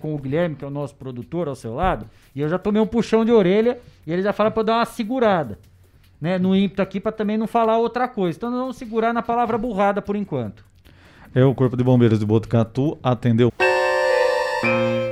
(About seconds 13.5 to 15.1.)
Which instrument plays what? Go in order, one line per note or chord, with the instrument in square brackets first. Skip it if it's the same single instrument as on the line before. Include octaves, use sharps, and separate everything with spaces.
[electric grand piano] F#4 G6 E7 [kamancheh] C5 D5 [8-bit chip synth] A5 A#5
[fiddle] B4
[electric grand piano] A#2 D7 D#7 [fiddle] C5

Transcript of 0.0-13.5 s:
com o Guilherme, que é o nosso produtor ao seu lado, e eu já tomei um puxão de orelha e ele já fala para dar uma segurada, né, no ímpeto aqui para também não falar outra coisa. Então nós vamos segurar na palavra burrada por enquanto. É, o Corpo de Bombeiros de Botucatu atendeu